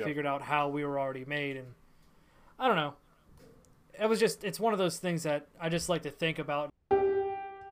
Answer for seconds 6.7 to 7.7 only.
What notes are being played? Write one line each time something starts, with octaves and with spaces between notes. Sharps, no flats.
G4